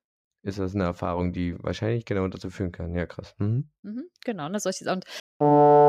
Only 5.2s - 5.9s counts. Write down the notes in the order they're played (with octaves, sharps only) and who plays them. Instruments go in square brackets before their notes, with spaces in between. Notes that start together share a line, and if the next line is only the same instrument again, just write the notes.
[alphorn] D3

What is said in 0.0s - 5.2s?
ist das eine Erfahrung, die wahrscheinlich genau dazu führen kann. Ja, krass. Mhm. Mhm, genau, ne, solche, und